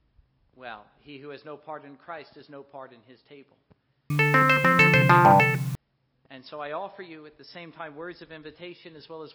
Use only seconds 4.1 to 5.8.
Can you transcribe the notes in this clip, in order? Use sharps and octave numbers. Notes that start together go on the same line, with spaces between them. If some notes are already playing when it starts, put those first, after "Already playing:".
Already playing: D3
A4
C4
C5
F3 C4
D3 A4
C3 C5
F3
G2
A4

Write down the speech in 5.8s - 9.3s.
And so I offer you at the same time words of invitation as well as